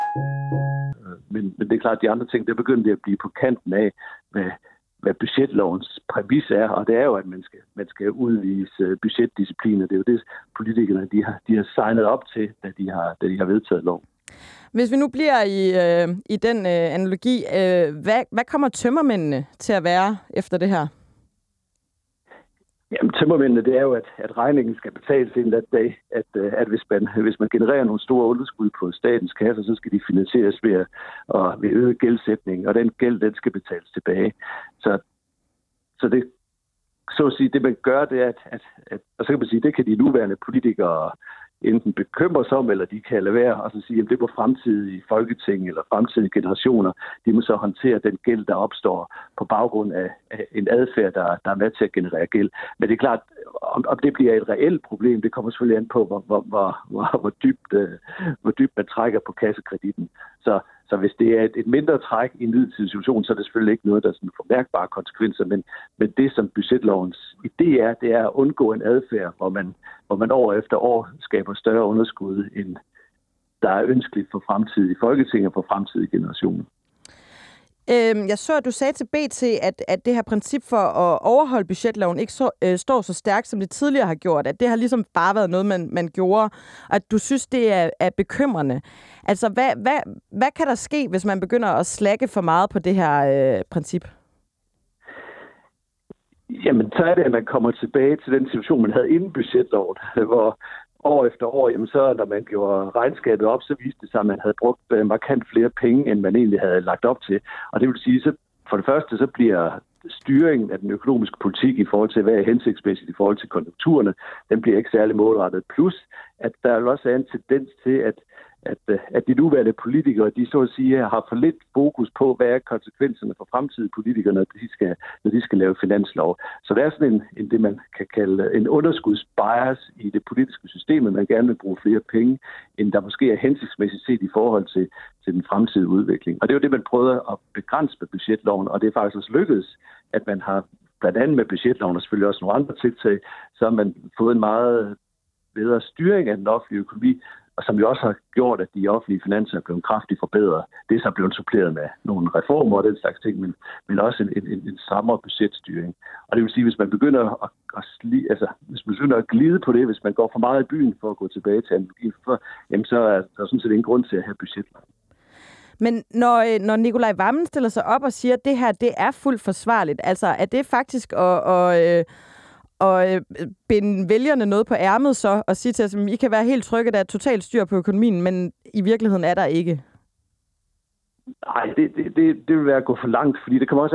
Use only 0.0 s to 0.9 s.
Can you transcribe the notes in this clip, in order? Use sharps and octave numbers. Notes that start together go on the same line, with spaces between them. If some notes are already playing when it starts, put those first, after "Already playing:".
Already playing: G#5
C#3
C#3